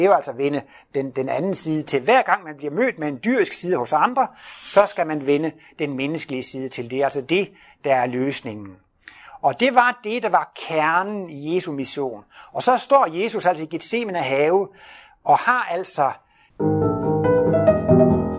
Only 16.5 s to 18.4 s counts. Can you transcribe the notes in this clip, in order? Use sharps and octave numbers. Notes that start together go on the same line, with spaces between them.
G#2 D#3 G#3 A#4
A#1 A4
G#2 D#3 G#3 A#4
A#1 B4
A#4
G#2 D#3 G#3
E5
E1 D#5
E2 B2 G3 D#5
D#5
E1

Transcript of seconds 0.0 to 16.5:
Det er jo altså vende den, den anden side til. Hver gang man bliver mødt med en dyrisk side hos andre, så skal man vende den menneskelige side til. Det er altså det, der er løsningen. Og det var det, der var kernen i Jesu mission. Og så står Jesus altså i Gethsemane have og har altså